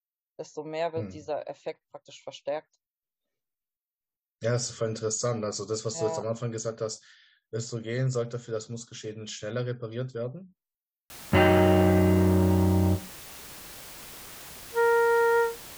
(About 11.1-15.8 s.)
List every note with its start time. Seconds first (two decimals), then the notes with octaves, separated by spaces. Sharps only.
11.33 F#2 F#3 D#4 G4
14.75 A#4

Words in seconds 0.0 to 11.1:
desto mehr wird Hm. dieser Effekt praktisch verstärkt. Ja, das ist voll interessant. Also das, was du jetzt am Ja, Anfang gesagt hast, Östrogen sorgt dafür, dass Muskelschäden schneller repariert werden.